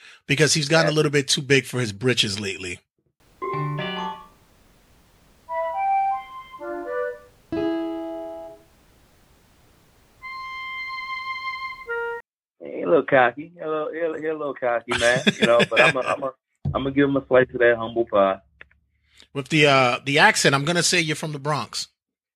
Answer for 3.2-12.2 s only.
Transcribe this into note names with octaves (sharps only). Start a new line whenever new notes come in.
F#4 G4
D3 G#5
F#3 G4 D5 D#5
A5 C#6 D6
E5 B5
G5
C6
D4 F4
B4 D5
E4 G#4
C6
A#4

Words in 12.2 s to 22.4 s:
He a little cocky. He a little, he a, little cocky, man. You know, but I'm a, I'm a, I'm gonna give him a slice of that humble pie. With the uh the accent, I'm gonna say you're from the Bronx.